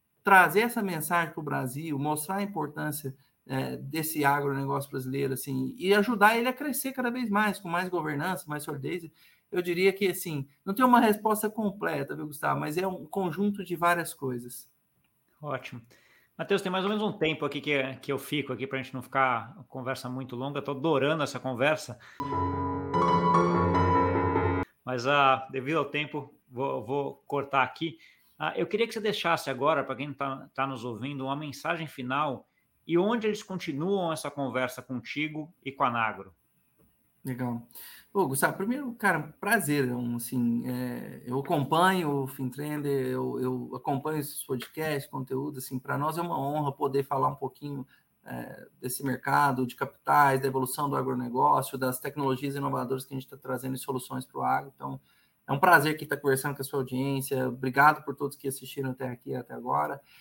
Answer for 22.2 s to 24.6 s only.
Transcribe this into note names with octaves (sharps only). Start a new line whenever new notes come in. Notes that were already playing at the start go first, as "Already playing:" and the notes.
Already playing: C#3 B5
F#2
C#3
C#3
F3 B5
C#6
B5
F3
F3 C#6
F#2
F#2 B5
F#2
F#2
F#2